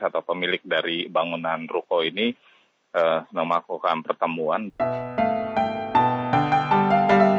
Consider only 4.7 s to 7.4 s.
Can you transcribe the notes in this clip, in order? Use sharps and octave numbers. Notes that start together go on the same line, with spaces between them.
B2 E5
A3 F5
A3 G5
B2 A5
D3 G5
G5
G3 A5
F5
G3 F5
E5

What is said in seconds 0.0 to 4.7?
atau pemilik dari bangunan ruko ini uh, melakukan pertemuan